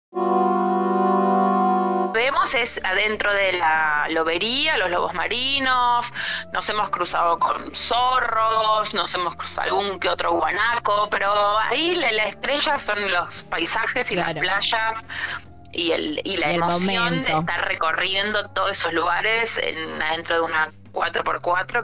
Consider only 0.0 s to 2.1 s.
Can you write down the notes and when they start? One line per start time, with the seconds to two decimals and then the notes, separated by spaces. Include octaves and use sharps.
0.15 G3 B3 F4 F#4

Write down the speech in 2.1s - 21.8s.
vemos es adentro de la lobería, los lobos marinos, nos hemos cruzado con zorros, nos hemos cruzado algún que otro guanaco, pero ahí la, la estrella son los paisajes y Claro. las playas y, el, y la Y el emoción de estar recorriendo todos esos lugares en, adentro de una 4x4